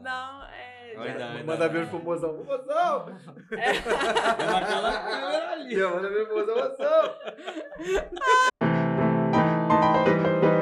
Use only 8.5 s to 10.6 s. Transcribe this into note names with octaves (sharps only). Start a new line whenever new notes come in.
C3 E3 A3
C3 E3 A3
E3 A3 D#4 G5 B5
E3 A3 D#4 A5 C6
G5 B5
C5
E3 G3 D#4 B4 D#5
C5
E3 G3 D#4 B4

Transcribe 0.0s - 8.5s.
Não, é. Já- Dai. Manda beijo pro mozão. Mozão! É. Aquela ali. Manda beijo pro mozão, mozão!